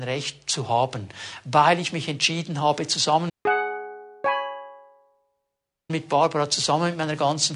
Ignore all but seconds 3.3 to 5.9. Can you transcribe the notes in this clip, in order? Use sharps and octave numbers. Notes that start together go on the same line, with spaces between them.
G#4 F#5
C#5 G#5 B5